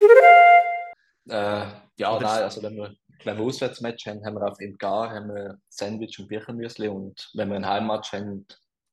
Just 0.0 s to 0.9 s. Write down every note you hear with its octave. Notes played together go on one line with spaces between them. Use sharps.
G#4
A#4
C5
F5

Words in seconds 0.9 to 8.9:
äh, ja, nein, also wenn wir, wenn wir Auswärtsmatch haben, haben wir auf im Gar, haben wir Sandwich und Birchenmüsli und wenn wir ein Heimmatch haben,